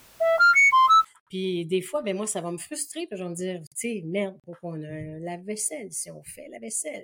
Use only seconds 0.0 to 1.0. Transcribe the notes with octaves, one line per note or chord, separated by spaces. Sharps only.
E5
F6
C#7
C6
E6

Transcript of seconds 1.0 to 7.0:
Puis des fois, ben moi, ça va me frustrer, puis je vais me dire, tu sais, merde, pourquoi on a un lave-vaisselle? Si on fait la vaisselle?